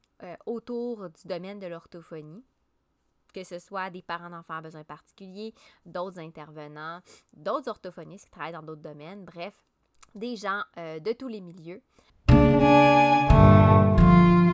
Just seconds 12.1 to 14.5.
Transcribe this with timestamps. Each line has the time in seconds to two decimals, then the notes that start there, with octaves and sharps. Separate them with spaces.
12.29 C#3 A#3 D4
12.60 D4 G#5
13.30 G2 A#2 D3 A3
13.98 D3 F3 F4